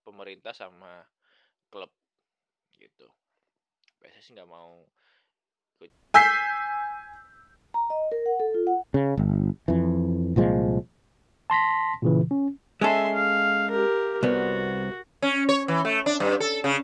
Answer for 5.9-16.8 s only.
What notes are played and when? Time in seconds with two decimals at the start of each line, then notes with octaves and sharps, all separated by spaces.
6.14 G#5 E6 G6 B6 C7
7.74 A#5
7.90 D#5
8.12 A#4
8.26 F#5
8.40 A4
8.54 F4
8.67 F#5
8.94 C#3
9.17 G1
9.68 F2 E3
10.36 C2 A#2 F3 G#3
11.50 A5 C6 A#6 B6
12.02 A#2 C#3 E3
12.31 C#4
12.81 G#3 C#4 A4 E5 C6
13.14 F5
13.71 G4 A#4
14.23 C2 B3 F#4
15.22 C#4
15.49 C#5
15.68 E3
15.85 A3
16.06 D4
16.20 G2
16.40 A4
16.64 C#3